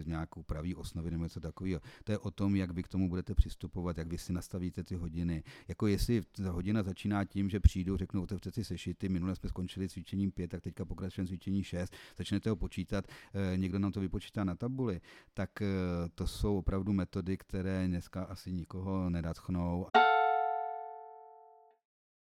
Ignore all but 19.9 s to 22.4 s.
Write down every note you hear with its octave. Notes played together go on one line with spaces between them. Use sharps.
A4 F5 F#5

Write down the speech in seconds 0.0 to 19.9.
nějak upraví osnovy nebo něco takového. To je o tom, jak vy k tomu tomu budete přistupovat, jak vy si nastavíte ty hodiny. Jako jestli ta hodina začíná tím, že přijdu, řeknu, otevřete si sešity, minule jsme skončili cvičením 5, tak teďka pokračujeme cvičení 6, začnete ho počítat, eh, někdo nám to vypočítá na tabuli, tak eh, to jsou opravdu metody, které dneska asi nikoho nedatchnou